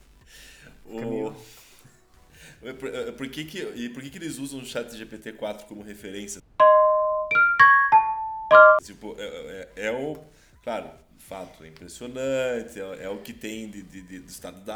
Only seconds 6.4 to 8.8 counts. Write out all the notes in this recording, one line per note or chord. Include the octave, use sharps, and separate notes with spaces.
D#5 C6
F6 D7
C#6 G#6 A#6
A5
D#5 C6 D6 F6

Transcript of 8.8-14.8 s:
Tipo, é, é, é, o. Claro, fato, é impressionante, é, é o que tem de, de, de, do estado da